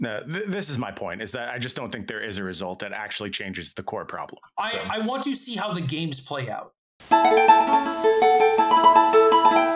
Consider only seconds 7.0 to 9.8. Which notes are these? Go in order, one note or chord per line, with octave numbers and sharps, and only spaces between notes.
E4 A5
F#5
A4
G5
E4 A5
A5
C#4
A5
E4
A4
A4 F#5
A4 G5
E4 A5
B5
E4
B5
E4 A5
A4 A5
E4 B5
A5
E4 G5